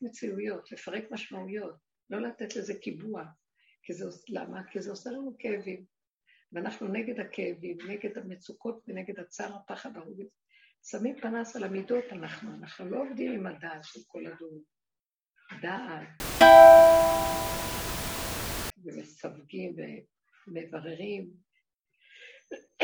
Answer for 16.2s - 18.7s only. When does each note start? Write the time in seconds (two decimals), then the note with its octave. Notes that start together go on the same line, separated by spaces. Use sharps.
16.41 E4 E5 G5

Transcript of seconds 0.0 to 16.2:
מציאויות, לפרק משמעויות, לא לתת לזה קיבוע. כי זה, למה? כי זה עושה לנו כאבים. ואנחנו נגד הכאבים, נגד המצוקות ונגד הצער, הפחד, הרוגז. שמים פנס על המידות אנחנו, אנחנו לא עובדים עם הדעת של כל הדור. דעת,